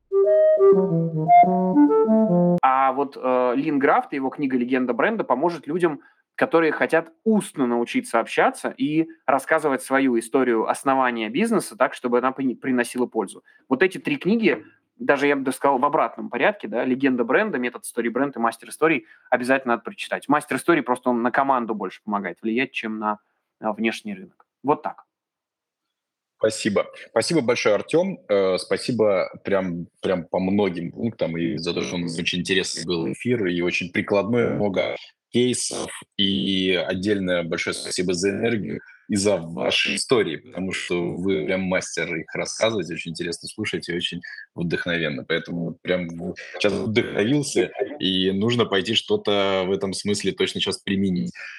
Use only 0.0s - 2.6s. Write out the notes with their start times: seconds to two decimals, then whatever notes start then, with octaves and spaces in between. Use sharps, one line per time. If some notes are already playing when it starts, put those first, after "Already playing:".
0.11 G4
0.25 D#5
0.58 G4
0.73 F#3
0.88 E3
1.12 D#3
1.27 F5
1.44 F#3
1.74 D4
1.88 A4
2.06 A3
2.27 F3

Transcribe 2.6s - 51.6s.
А вот э, Лин Графт и его книга «Легенда бренда» поможет людям, которые хотят устно научиться общаться и рассказывать свою историю основания бизнеса так, чтобы она приносила пользу. Вот эти три книги, даже я бы сказал в обратном порядке, да, «Легенда бренда», «Метод истории бренд» и «Мастер истории» обязательно надо прочитать. Мастер истории просто он на команду больше помогает влиять, чем на, на внешний рынок. Вот так. Спасибо. Спасибо большое, Артем. Э, спасибо прям, прям по многим пунктам и за то, что нас очень интересный был эфир и очень прикладной, много кейсов. И отдельное большое спасибо за энергию и за ваши истории, потому что вы прям мастер их рассказывать, очень интересно слушать и очень вдохновенно. Поэтому прям сейчас вдохновился, и нужно пойти что-то в этом смысле точно сейчас применить.